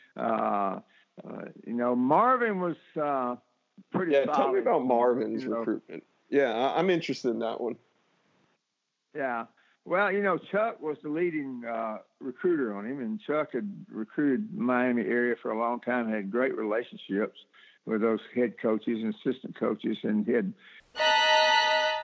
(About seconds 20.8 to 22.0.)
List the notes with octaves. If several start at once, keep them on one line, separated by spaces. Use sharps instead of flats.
D#5 A5 A#5 F#6 B6